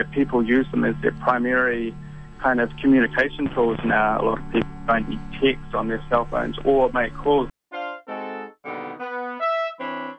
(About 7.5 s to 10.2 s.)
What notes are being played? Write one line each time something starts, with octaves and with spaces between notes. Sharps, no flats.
D4 F4 C5 F5
G#3 C4 D#4 F#4 A4
B2 D3 D#3 G3 A#3 B3
B3
E5
E3 C4 D4 C#5 B5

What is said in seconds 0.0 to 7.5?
People use them as their primary kind of communication tools now. A lot of people don't need text on their cell phones or make calls.